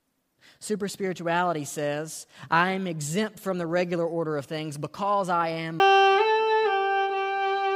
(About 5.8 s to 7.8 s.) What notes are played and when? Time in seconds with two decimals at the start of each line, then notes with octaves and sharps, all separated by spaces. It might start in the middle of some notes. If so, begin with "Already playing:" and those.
Already playing: G4
6.19 A4
6.66 G4
7.13 G4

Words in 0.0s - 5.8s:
Super spirituality says, I am exempt from the regular order of things because I am